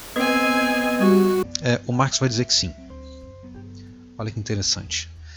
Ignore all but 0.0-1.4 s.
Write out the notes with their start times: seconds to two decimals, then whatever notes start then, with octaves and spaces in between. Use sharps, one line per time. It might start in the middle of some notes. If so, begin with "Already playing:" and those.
0.16 B3 C4 D#5 G#5 G#6
1.00 G3 F#4